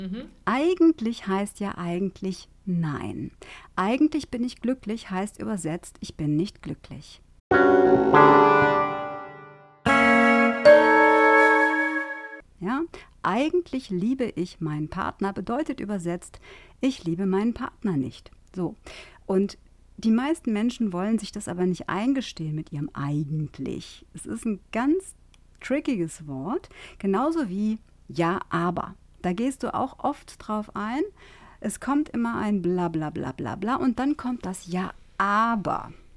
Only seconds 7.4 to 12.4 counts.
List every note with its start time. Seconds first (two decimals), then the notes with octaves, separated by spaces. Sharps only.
7.51 G2 C#4 F#4
7.85 A1
8.13 D3 G3 D4 G#4
9.86 A#3 C#4 E5
10.65 D#4 A4 C#5 D5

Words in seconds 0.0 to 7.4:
Mhm. Eigentlich heißt ja eigentlich nein. Eigentlich bin ich glücklich heißt übersetzt, ich bin nicht glücklich.